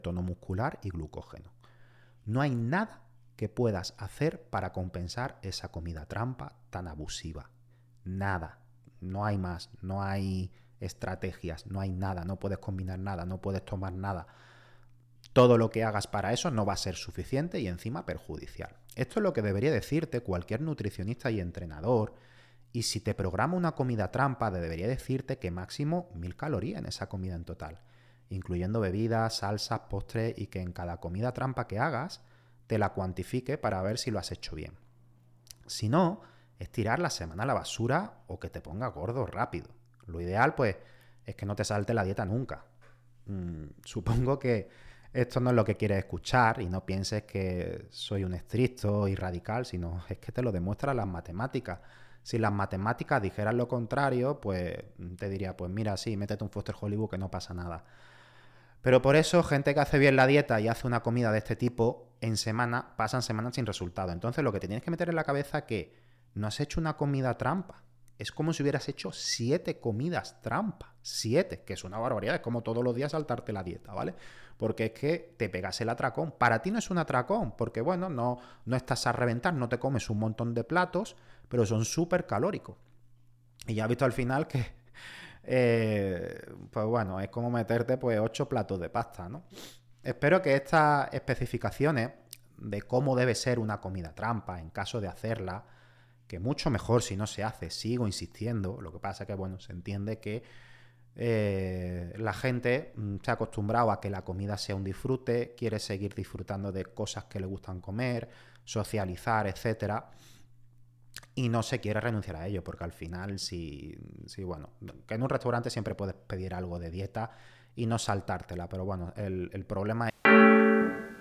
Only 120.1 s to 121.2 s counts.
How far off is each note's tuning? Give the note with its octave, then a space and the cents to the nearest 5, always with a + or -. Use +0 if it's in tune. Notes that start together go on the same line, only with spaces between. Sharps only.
A3 +0 C#4 +15 G4 +0